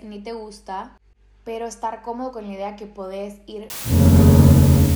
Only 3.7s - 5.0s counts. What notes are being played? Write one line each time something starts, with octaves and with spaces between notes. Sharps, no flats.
F1 D#2 C#3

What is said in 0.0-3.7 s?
ni te gusta, pero estar cómodo con la idea que podés ir